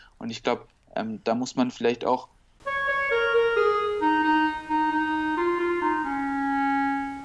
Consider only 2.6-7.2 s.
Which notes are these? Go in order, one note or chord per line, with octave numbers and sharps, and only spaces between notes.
C#5
C#5
A#4
A#4
G#4
D#4
D#4
D#4
D#4
F4
F4
D#4
C#4